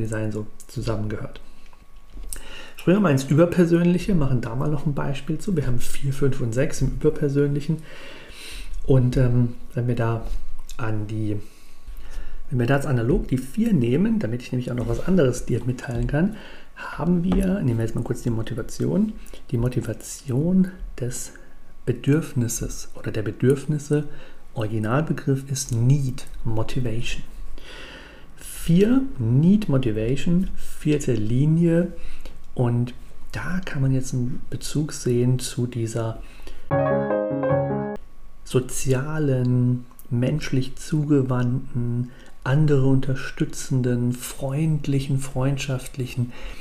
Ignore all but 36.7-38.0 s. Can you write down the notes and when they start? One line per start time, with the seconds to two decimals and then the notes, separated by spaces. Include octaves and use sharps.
36.71 C#2 C#5
36.79 D#5
36.86 G#3 C#5
37.10 D#4 C5
37.30 C#3
37.43 C5
37.49 C#2 C#5
37.70 G#3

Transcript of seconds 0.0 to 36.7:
Design so zusammengehört. Springen wir mal ins Überpersönliche, machen da mal noch ein Beispiel zu. Wir haben 4, 5 und 6 im Überpersönlichen. Und ähm, wenn wir da an die, wenn wir da jetzt analog die 4 nehmen, damit ich nämlich auch noch was anderes dir mitteilen kann, haben wir, nehmen wir jetzt mal kurz die Motivation, die Motivation des Bedürfnisses oder der Bedürfnisse Originalbegriff ist Need Motivation. Vier, Need Motivation, vierte Linie. Und da kann man jetzt einen Bezug sehen zu dieser